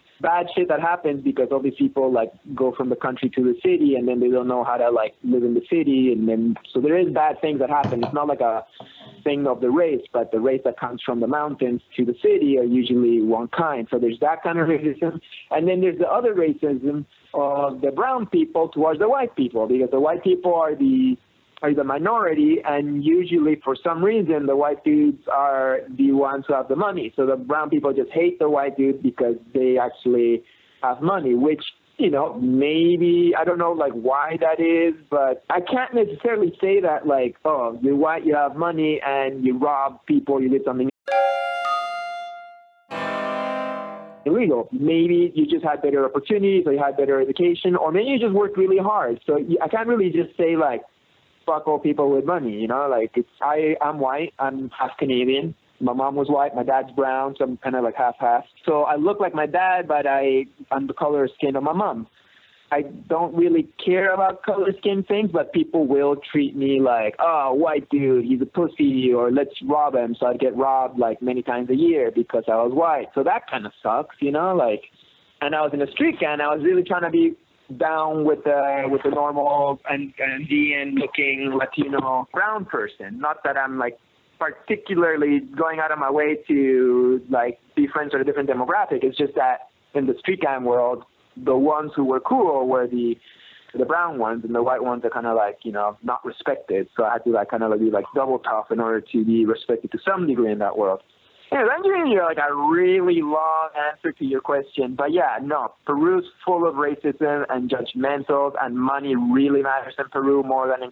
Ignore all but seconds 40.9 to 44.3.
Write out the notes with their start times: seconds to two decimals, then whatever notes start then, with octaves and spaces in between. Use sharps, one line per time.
41.08 C#5 F5 G5
41.65 D#6
42.91 D#3 E3 G3 G#3 C4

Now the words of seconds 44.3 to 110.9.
illegal. Maybe you just had better opportunities, or you had better education, or maybe you just worked really hard. So I can't really just say like, fuck all people with money, you know, like it's I I'm white, I'm half Canadian. My mom was white, my dad's brown, so I'm kind of like half half. So I look like my dad, but I I'm the color of skin of my mom. I don't really care about color skin things, but people will treat me like, oh, white dude, he's a pussy, or let's rob him. So I'd get robbed like many times a year because I was white. So that kind of sucks, you know, like. And I was in a street gang. I was really trying to be down with the with a normal and Andean looking Latino brown person. Not that I'm like particularly going out of my way to like be friends with a different demographic. It's just that in the street gang world, the ones who were cool were the the brown ones, and the white ones are kind of like you know not respected. So I had to like kind of like be like double tough in order to be respected to some degree in that world. Yeah, I'm giving you like a really long answer to your question, but yeah, no, Peru's full of racism and judgmentals, and money really matters in Peru more than in